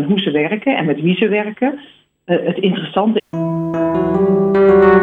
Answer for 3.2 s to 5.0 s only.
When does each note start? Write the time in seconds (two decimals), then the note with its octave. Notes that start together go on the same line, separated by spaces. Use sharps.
3.33 E3 E4
3.74 E3 E4
3.95 F#3 F#4
4.14 G3 G4
4.54 G3 G4
4.68 F#3 F#4
4.82 F#3 F#4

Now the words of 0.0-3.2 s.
hoe ze werken en met wie ze werken. Uh, het interessante